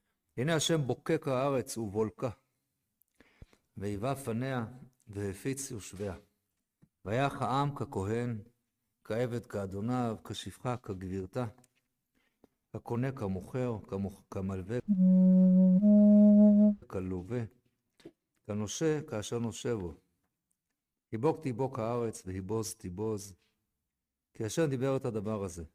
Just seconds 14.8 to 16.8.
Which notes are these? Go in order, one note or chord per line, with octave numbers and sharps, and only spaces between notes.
G#3
F#3
G#3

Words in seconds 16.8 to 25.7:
כלווה, כנושה כאשר נושה בו. היבוק תיבוק הארץ, והיבוז תיבוז. כי אשר דיבר את הדבר הזה,